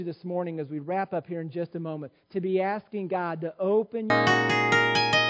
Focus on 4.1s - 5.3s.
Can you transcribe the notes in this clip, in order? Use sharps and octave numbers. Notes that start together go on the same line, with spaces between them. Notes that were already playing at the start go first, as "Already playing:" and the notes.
Already playing: A#2 G#3 A#3 C#4 D#4
F#4
G#4
A#4
G#5
D#5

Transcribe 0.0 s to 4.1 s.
you this morning as we wrap up here in just a moment to be asking God to open